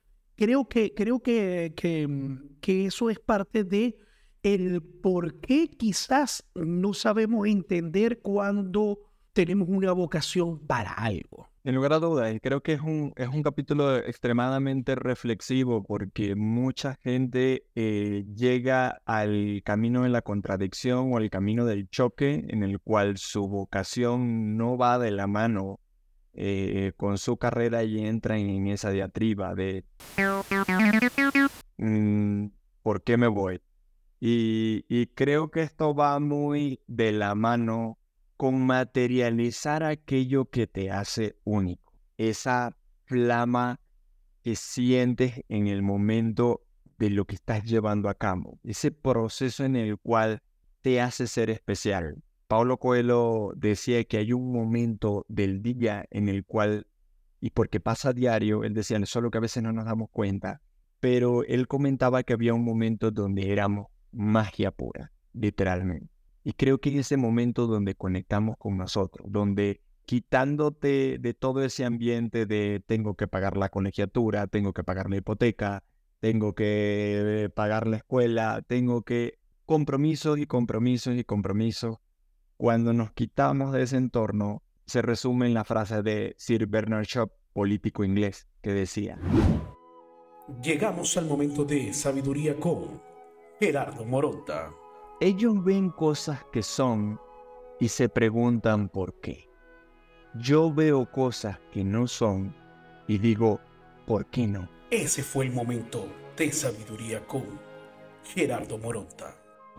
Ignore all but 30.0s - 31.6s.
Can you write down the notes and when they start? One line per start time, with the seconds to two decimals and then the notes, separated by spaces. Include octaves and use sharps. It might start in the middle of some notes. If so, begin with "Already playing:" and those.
30.18 G3
30.51 G3
30.68 F#3
30.79 A3
30.85 G#3
30.93 A3
31.02 B3
31.18 C#4
31.35 C#4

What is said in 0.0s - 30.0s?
Creo que, creo que, que, eso es parte de el por qué quizás no sabemos entender cuando tenemos una vocación para algo. En lugar a dudas, creo que es un, es un capítulo extremadamente reflexivo porque mucha gente eh, llega al camino de la contradicción o al camino del choque en el cual su vocación no va de la mano eh, con su carrera y entran en esa diatriba de